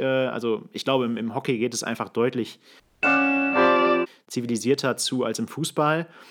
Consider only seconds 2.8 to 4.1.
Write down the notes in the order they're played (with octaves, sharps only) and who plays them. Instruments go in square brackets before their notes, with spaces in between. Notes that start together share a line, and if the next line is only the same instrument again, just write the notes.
[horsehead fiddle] C#4 [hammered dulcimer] D5 F5 F#5 [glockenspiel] E7
[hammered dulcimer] F3 C5 B5 [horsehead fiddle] C4 G4 [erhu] D5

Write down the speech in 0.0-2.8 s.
äh, also ich glaube, im, im, Hockey geht es einfach deutlich